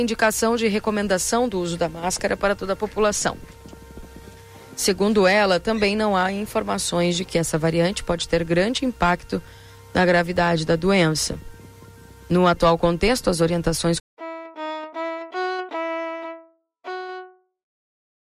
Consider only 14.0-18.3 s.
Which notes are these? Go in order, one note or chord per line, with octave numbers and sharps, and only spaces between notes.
E4
D#4
E4
F#4
E4
F#4